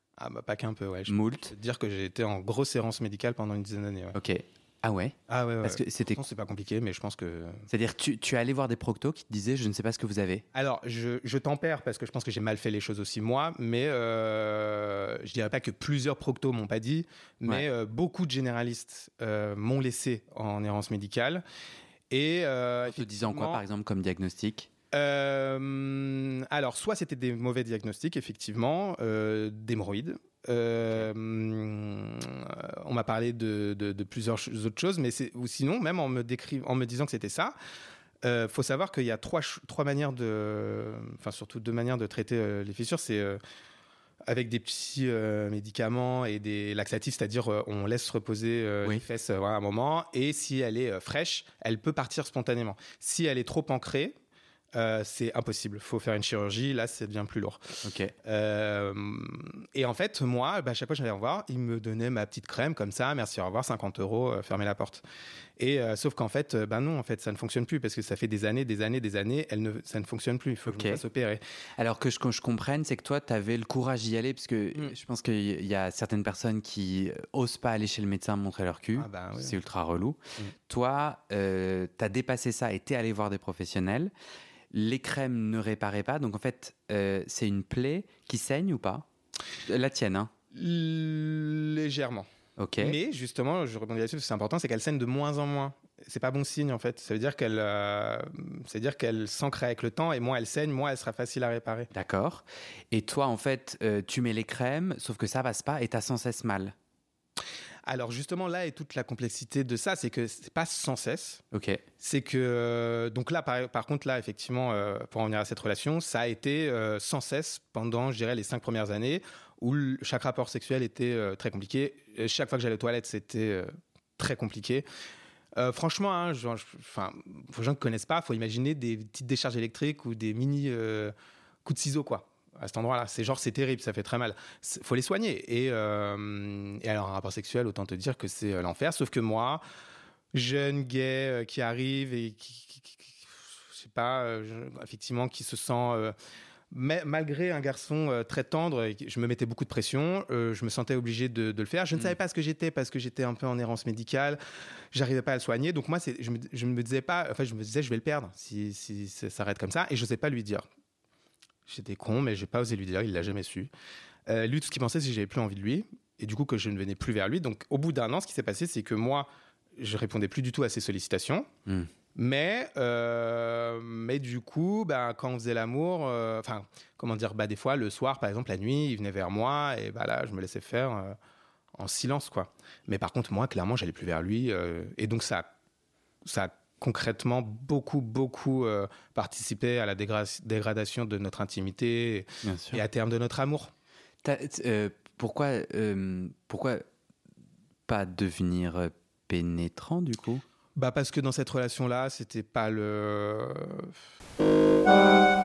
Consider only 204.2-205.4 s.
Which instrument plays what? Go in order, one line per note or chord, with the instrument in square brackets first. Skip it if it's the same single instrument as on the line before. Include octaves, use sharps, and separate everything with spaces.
[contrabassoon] G#1
[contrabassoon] G#2 [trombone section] G3 [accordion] F#5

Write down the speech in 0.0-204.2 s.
Ah bah pas qu'un peu, ouais. Je moult. peux te dire que j'ai été en grosse errance médicale pendant une dizaine d'années. Ouais. Ok. Ah ouais? Ah ouais, ouais. Parce que c'était. Pourtant, c'est pas compliqué, mais je pense que. C'est-à-dire, tu, tu es allé voir des proctos qui te disaient, je ne sais pas ce que vous avez. Alors, je, je tempère parce que je pense que j'ai mal fait les choses aussi moi, mais euh, je dirais pas que plusieurs proctos m'ont pas dit, mais Ouais. euh, beaucoup de généralistes euh, m'ont laissé en errance médicale. Et euh, En te disant quoi, par exemple, comme diagnostic? Alors, soit c'était des mauvais diagnostics, effectivement, d'hémorroïdes. Euh, on m'a parlé de, de- de plusieurs autres choses, mais ou sinon, même en me décri- en me disant que c'était ça, euh, faut savoir qu'il y a trois, manières de, enfin surtout deux manières de traiter euh, les fissures. C'est avec des petits médicaments et des laxatifs, c'est-à-dire on laisse reposer Oui. les fesses voilà, un moment, et si elle est fraîche, elle peut partir spontanément. Si elle est trop ancrée, euh, c'est impossible. Faut faire une chirurgie. Là, ça devient plus lourd. Ok. Euh, et en fait, moi, bah, à chaque fois que j'allais en voir, il me donnait ma petite crème comme ça. Merci, au revoir, 50 euros, euh, fermez la porte. Et euh, sauf qu'en fait, euh, ben non, en fait, ça ne fonctionne plus parce que ça fait des années, des années, des années, elle ne, ça ne fonctionne plus. Il faut que Ok. je me fasse opérer. Alors que je, que je comprenne, c'est que toi, tu avais le courage d'y aller, parce que Mm. je pense qu'il y a certaines personnes qui osent pas aller chez le médecin montrer leur cul. Ah oui. C'est ultra relou. Mm. Toi, euh, tu as dépassé ça et t'es allé voir des professionnels. Les crèmes ne réparaient pas, donc en fait, euh, c'est une plaie qui saigne ou pas? La tienne, hein? Légèrement. Mais justement, je rebondis là-dessus, c'est important, c'est qu'elle saigne de moins en moins. C'est pas bon signe en fait. Ça veut dire qu'elle, euh, ça veut dire qu'elle s'ancre avec le temps et moins elle saigne, moins elle sera facile à réparer. D'accord. Et toi, en fait, euh, tu mets les crèmes, sauf que ça passe pas et t'as sans cesse mal. Alors justement là est toute la complexité de ça, c'est que c'est pas sans cesse. Ok. C'est que euh, donc là par, par contre là effectivement euh, pour en venir à cette relation, ça a été euh, sans cesse pendant je dirais les cinq premières années où le- chaque rapport sexuel était euh, très compliqué. Et chaque fois que j'allais aux toilettes c'était très compliqué. Euh, franchement, hein, je- enfin, pour les gens qui connaissent pas, faut imaginer des petites décharges électriques ou des mini euh, coups de ciseaux quoi. À cet endroit-là, c'est genre c'est terrible, ça fait très mal. Faut les soigner. Et, euh, et alors un rapport sexuel, autant te dire que c'est euh, l'enfer. Sauf que moi, jeune gay euh, qui arrive et qui, qui- qui- qui- je sais pas, je- effectivement, qui se sent euh, mais malgré un garçon euh, très tendre, je me mettais beaucoup de pression, euh, je me sentais obligé de, de le faire. Je ne Mm. savais pas ce que j'étais parce que j'étais un peu en errance médicale. J'arrivais pas à le soigner. Donc moi, je, me, je me disais pas, enfin, je me disais, je vais le perdre si, si ça s'arrête comme ça. Et je n'osais pas lui dire. J'étais con, mais j'ai pas osé lui dire. Il l'a jamais su. Euh, lui, tout ce qu'il pensait, c'est que j'avais plus envie de lui. Et du coup, que je ne venais plus vers lui. Donc, au bout d'un an, ce qui s'est passé, c'est que moi, je répondais plus du tout à ses sollicitations. Hmm. Mais, euh, mais du coup, bah, quand on faisait l'amour, euh, enfin, comment dire, bah, des fois, le soir, par exemple, la nuit, il venait vers moi et bah, là, je me laissais faire en silence, quoi. Mais par contre, moi, clairement, j'allais plus vers lui. et donc, ça, ça a concrètement beaucoup, beaucoup euh, participé à la dégra- dégradation de notre intimité et à terme de notre amour. Euh, pourquoi, euh, pourquoi pas devenir euh, pénétrant du coup? Bah parce que dans cette relation-là, c'était pas le,